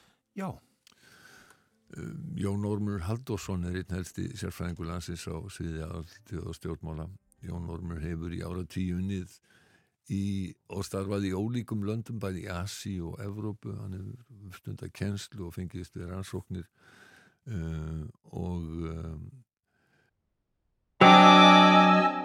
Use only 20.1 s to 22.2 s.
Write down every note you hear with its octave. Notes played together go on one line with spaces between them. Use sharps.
F#3 C4 D4 D#5 G#5 D6 E6